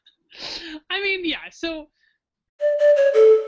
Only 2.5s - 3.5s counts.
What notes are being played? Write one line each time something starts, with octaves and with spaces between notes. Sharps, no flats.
D5
D5
C#5
A4